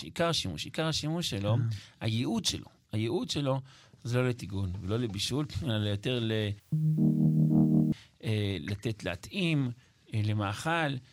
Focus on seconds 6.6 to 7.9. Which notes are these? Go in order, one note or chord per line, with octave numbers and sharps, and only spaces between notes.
D#3
G3 A#3 D#4
D#3
G3 A#3 D#4